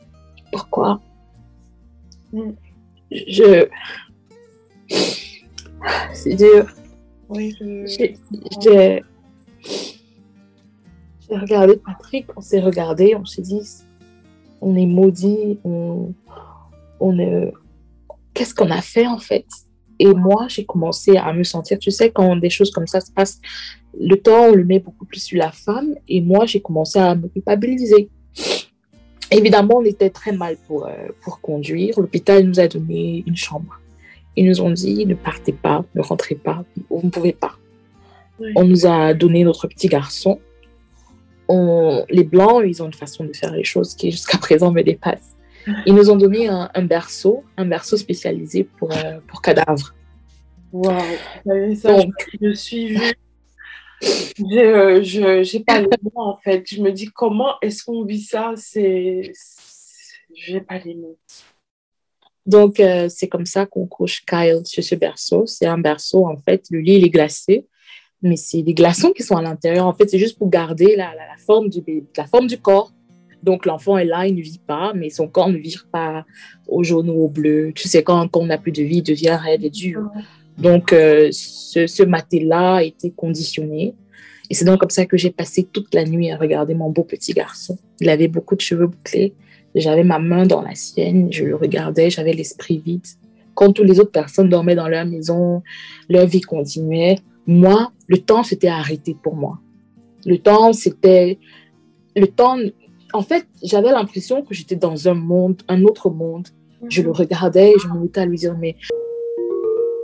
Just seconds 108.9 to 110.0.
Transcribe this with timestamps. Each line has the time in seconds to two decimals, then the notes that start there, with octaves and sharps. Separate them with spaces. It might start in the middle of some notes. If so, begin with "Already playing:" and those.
Already playing: A#4
109.38 F4
109.50 G4
109.64 A4
109.77 A#4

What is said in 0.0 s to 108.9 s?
pourquoi? Je... C'est dur. Oui, J'ai regardé Patrick, on s'est regardé, on s'est dit, on est maudit, on, on qu'est-ce qu'on a fait en fait? Et moi, j'ai commencé à me sentir, tu sais, quand des choses comme ça se passent, le temps, on le met beaucoup plus sur la femme, et moi, j'ai commencé à me culpabiliser. Évidemment, on était très mal pour, euh, pour conduire. L'hôpital nous a donné une chambre. Ils nous ont dit, ne partez pas, ne rentrez pas, vous ne pouvez pas. On nous a donné notre petit garçon les Blancs, ils ont une façon de faire les choses qui jusqu'à présent me dépasse. Ils nous ont donné un, berceau, un berceau spécialisé pour, euh, pour cadavres. Waouh, je suis vue. Je n'ai pas les mots en fait. Je me dis comment est-ce qu'on vit ça? C'est, je n'ai pas les mots. Donc euh, c'est comme ça qu'on couche Kyle sur ce berceau. C'est un berceau en fait. Le lit il est glacé mais c'est des glaçons qui sont à l'intérieur. En fait, c'est juste pour garder la, la, forme du la forme du corps. Donc, l'enfant est là, il ne vit pas, mais son corps ne vire pas au jaune ou au bleu. Tu sais, quand, quand on n'a plus de vie, il devient raide et dur. Donc, euh, ce, ce maté-là a été conditionné. Et c'est donc comme ça que j'ai passé toute la nuit à regarder mon beau petit garçon. Il avait beaucoup de cheveux bouclés. J'avais ma main dans la sienne, je le regardais, j'avais l'esprit vide. Quand toutes les autres personnes dormaient dans leur maison, leur vie continuait moi, le temps s'était arrêté pour moi. Le temps, c'était... Le temps... En fait, j'avais l'impression que j'étais dans un monde, un autre monde. Je le regardais et je me mettais à lui dire, mais,